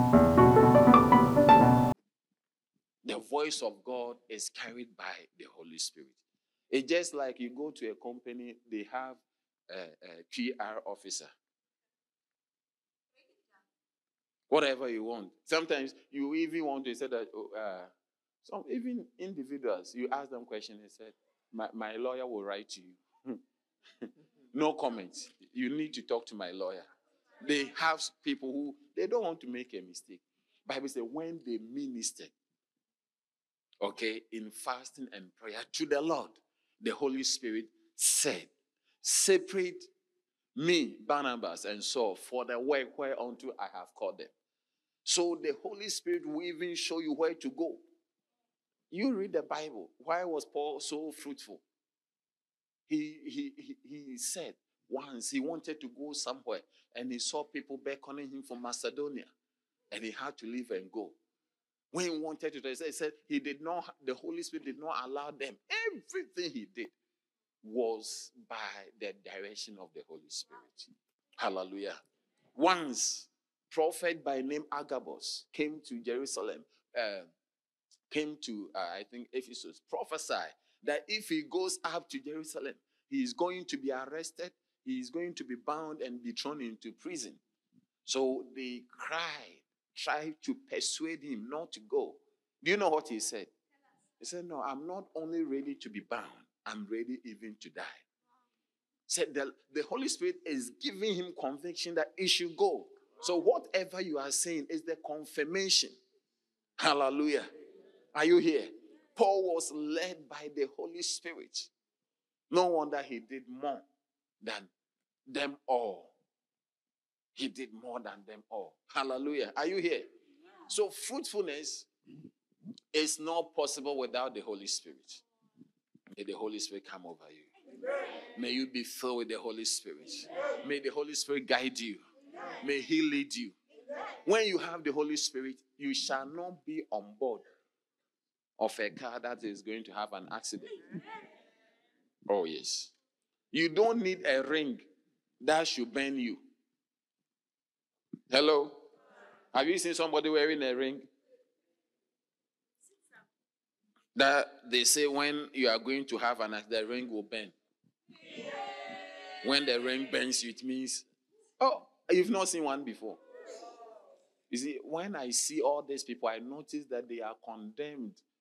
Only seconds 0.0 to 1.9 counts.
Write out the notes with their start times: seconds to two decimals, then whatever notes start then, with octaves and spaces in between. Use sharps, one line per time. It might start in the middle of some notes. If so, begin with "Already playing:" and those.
Already playing: B2
0.13 E2
0.38 B2 F#4
0.56 A4
0.63 B2
0.75 D5
0.87 B3
0.94 D6
1.12 B3 B5
1.36 D4
1.49 A5
1.61 B2